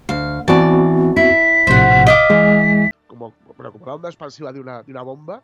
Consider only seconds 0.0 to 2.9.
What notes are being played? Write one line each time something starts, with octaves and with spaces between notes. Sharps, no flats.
D2 F5
E3 B3 C4 F#4 D5 A5
E4 B6
A#1 A2 C3 C5 F#5
D#5 F5 D6 B6
E3 G#3